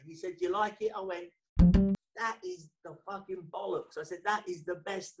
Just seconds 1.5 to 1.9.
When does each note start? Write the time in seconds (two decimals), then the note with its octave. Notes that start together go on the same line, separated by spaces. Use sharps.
1.59 F3
1.74 G3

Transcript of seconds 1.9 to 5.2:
that is the fucking bollocks. I said, that is the best